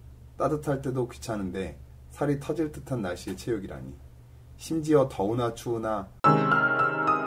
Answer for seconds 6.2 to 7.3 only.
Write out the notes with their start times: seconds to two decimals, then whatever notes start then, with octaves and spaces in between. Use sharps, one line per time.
6.24 C3 D#3 G#3 C#4 E6
6.52 F6
6.79 E6
7.07 D#6